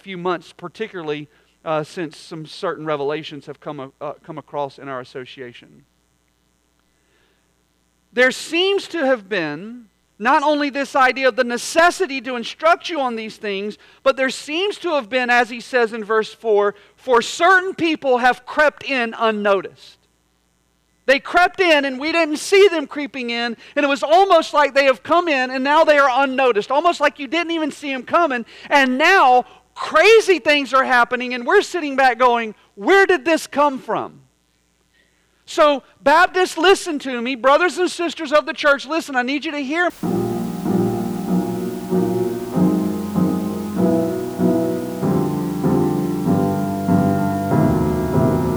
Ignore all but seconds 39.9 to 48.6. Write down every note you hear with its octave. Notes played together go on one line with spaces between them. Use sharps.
A#1 A#2 G3
A#1 A#2 G3
B1 A#2 F#3
B1 A#2 F#3
F#2 D#3 G#3 C4 D#4
F#2 D#3 G#3 C4 D#4
B1 B2 F#3 B3 E4
B1 B2 F#3 B3 E4
F2 D3 G3 C4
F2 D3 G3 C4
G2 D3 G3
G2 D3 G3
E1 D2 C3 D#3
E1 D2 C3 D#3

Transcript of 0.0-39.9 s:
few months, particularly uh, since some certain revelations have come, uh, come across in our association. There seems to have been not only this idea of the necessity to instruct you on these things, but there seems to have been, as he says in verse 4, for certain people have crept in unnoticed. They crept in and we didn't see them creeping in, and it was almost like they have come in and now they are unnoticed, almost like you didn't even see them coming, and now crazy things are happening, and we're sitting back going, Where did this come from? So, Baptists, listen to me. Brothers and sisters of the church, listen, I need you to hear